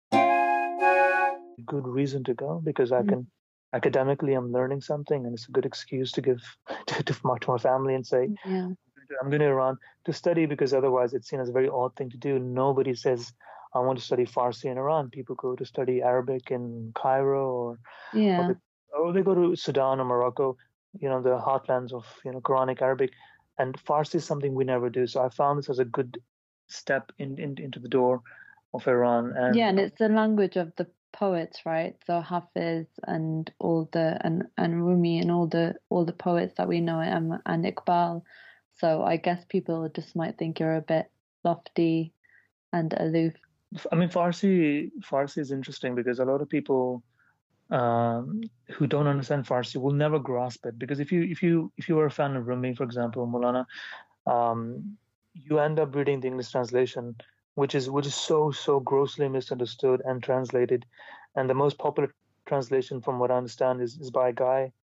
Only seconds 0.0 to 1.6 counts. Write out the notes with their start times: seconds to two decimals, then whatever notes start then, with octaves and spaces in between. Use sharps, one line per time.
0.12 C#4 F4 E5 G5
0.29 G#5
0.79 F#4 C#5 G#5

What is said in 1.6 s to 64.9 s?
good reason to go because I mm-hmm. can academically I'm learning something, and it's a good excuse to give to, to, my, to my family and say. Yeah. I'm going to Iran to study because otherwise it's seen as a very odd thing to do. Nobody says I want to study Farsi in Iran. People go to study Arabic in Cairo or, yeah. or or they go to Sudan or Morocco, you know, the heartlands of you know Quranic Arabic, and Farsi is something we never do. So I found this as a good step in, in into the door of Iran. And yeah, and it's the language of the poets, right? So Hafiz and all the and and Rumi and all the all the poets that we know and and Iqbal. So I guess people just might think you're a bit lofty and aloof. I mean, Farsi Farsi is interesting because a lot of people um, who don't understand Farsi will never grasp it because if you if you if you are a fan of Rumi, for example, Maulana, um, you end up reading the English translation, which is which is so so grossly misunderstood and translated, and the most popular translation, from what I understand, is is by a guy